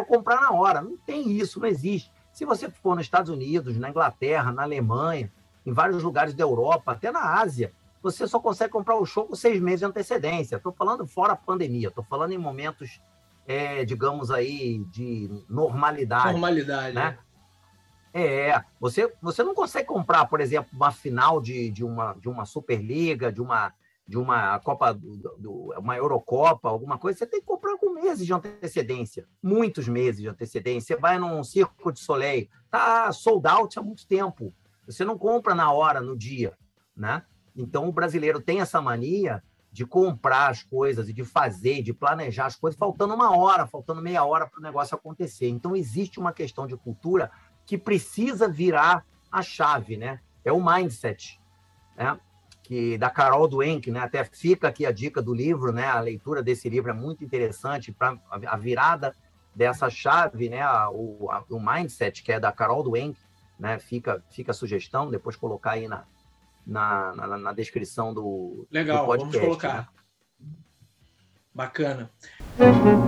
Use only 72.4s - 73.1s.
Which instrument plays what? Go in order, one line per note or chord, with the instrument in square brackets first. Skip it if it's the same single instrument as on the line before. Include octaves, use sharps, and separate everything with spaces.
[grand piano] B1 A#2 G3 C#4 [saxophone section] B3
[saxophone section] G#3